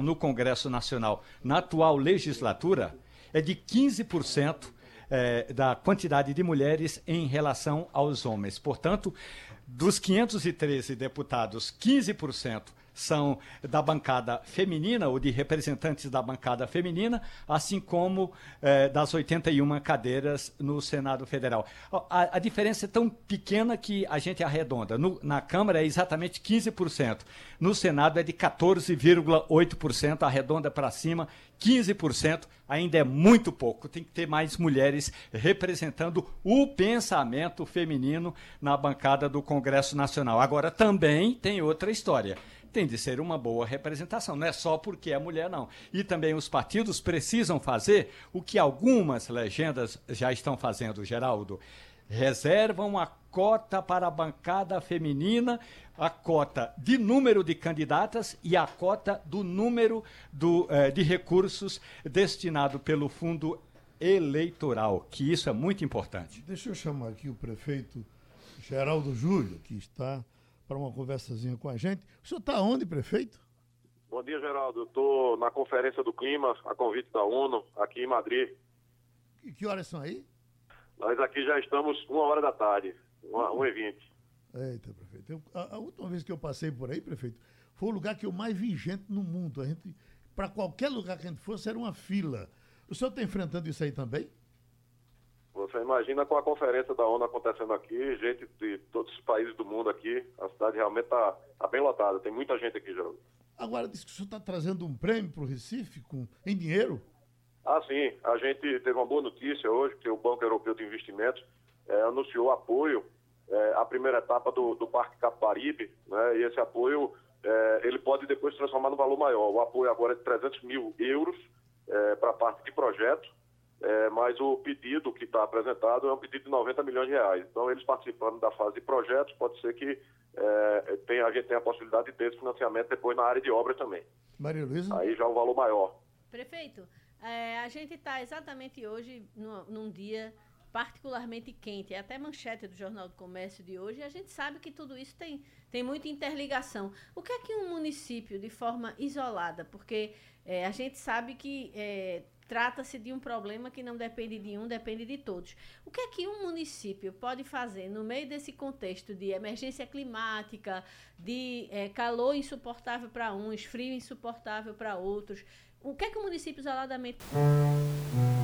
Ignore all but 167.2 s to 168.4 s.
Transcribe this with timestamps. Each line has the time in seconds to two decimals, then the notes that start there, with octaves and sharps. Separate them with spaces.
167.33 D3
168.13 B2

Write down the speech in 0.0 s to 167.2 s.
no Congresso Nacional na atual legislatura é de 15% é, da quantidade de mulheres em relação aos homens. Portanto, dos 513 deputados, 15% são da bancada feminina ou de representantes da bancada feminina, assim como eh, das 81 cadeiras no Senado Federal. A, a, diferença é tão pequena que a gente arredonda. No, na Câmara é exatamente 15%, no Senado é de 14,8%, arredonda para cima, 15% ainda é muito pouco. Tem que ter mais mulheres representando o pensamento feminino na bancada do Congresso Nacional. Agora, também tem outra história tem de ser uma boa representação, não é só porque é mulher, não. E também os partidos precisam fazer o que algumas legendas já estão fazendo, Geraldo. Reservam a cota para a bancada feminina, a cota de número de candidatas e a cota do número do, eh, de recursos destinado pelo fundo eleitoral, que isso é muito importante. Deixa eu chamar aqui o prefeito Geraldo Júlio, que está para uma conversazinha com a gente. O senhor está onde, prefeito? Bom dia, Geraldo. Estou na Conferência do Clima, a convite da ONU, aqui em Madrid. E que horas são aí? Nós aqui já estamos uma hora da tarde, uma, uma e vinte. Eita, prefeito. Eu, a, a, última vez que eu passei por aí, prefeito, foi o lugar que eu mais vi gente no mundo. A gente, para qualquer lugar que a gente fosse, era uma fila. O senhor está enfrentando isso aí também? Você imagina com a conferência da ONU acontecendo aqui, gente de todos os países do mundo aqui, a cidade realmente está tá bem lotada, tem muita gente aqui, Geraldo. Agora, disse que o senhor está trazendo um prêmio para o Recife com, em dinheiro? Ah, sim. A gente teve uma boa notícia hoje, que o Banco Europeu de Investimentos é, anunciou apoio é, à primeira etapa do, do Parque Capibaribe, né, e esse apoio é, ele pode depois transformar no valor maior. O apoio agora é de 300 mil euros para a parte de projeto, é, mas o pedido que está apresentado é um pedido de 90 milhões de reais. Então, eles participando da fase de projetos, pode ser que é, tenha, a gente tenha a possibilidade de ter esse financiamento depois na área de obras também. Maria Luísa? Aí já é um valor maior. Prefeito, é, a gente está exatamente hoje no, num dia particularmente quente, é até manchete do Jornal do Comércio de hoje, e a gente sabe que tudo isso tem, tem muita interligação. O que é que um município, de forma isolada, porque é, a gente sabe que é, Trata-se de um problema que não depende de um, depende de todos. O que é que um município pode fazer no meio desse contexto de emergência climática, de é, calor insuportável para uns, frio insuportável para outros? O que é que o município isoladamente